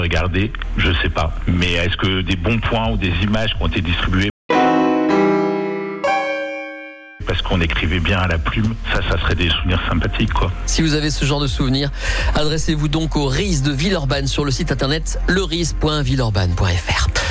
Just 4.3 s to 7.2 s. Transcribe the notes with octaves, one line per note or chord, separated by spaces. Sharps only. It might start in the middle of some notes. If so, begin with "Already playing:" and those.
E3 C4 D#4 F#4 B4
E3 G3
C#5 G5